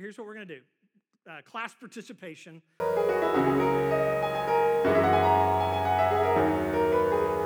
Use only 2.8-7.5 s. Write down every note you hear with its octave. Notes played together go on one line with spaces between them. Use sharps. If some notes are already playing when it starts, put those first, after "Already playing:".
Already playing: E2 F#3 A#4 B4 C#5 D#5
G#4
F#4
E4
C#2 C#3 F#3 F#4
G#4
A#4
D#5
G#5
G#5
A#4
F#2 E3 G#3 F#4
E5
F#5
G#5
A#5
G#5
G#5
F#5
E5
G#4
A#4
D#2 D#3 F#3
A#4
B4
G#4